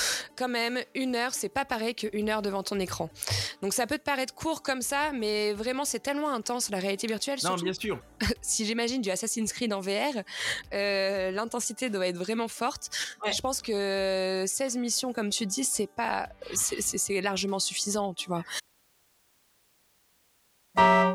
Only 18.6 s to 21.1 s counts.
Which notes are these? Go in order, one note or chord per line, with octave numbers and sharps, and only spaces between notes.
F#3 G4 E5 A#5